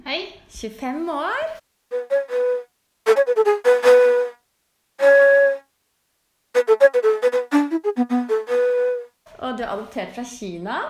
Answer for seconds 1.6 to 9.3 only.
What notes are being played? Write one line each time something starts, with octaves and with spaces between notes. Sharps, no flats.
B4
C#5
B4
A4
C#5
B4
A4
G#4
B4
B4
C#5
B4
A4
C#5
B4
A4
B4
B4
D4
E4
G#4
B3
B3
A4
B4